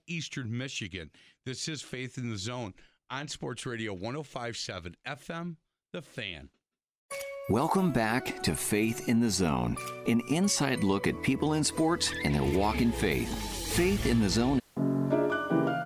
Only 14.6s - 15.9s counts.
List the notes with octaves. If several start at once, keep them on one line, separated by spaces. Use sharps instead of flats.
F#1 F#2 C#3
D4 D#4 F4 G#4 D5 E5
D6 F#6
C#3 E3 A#3 E4 G4
F5 F6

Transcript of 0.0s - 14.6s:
Eastern Michigan. This is Faith in the Zone on Sports Radio 105.7 FM, The Fan. Welcome back to Faith in the Zone, an inside look at people in sports and their walk in faith. Faith in the Zone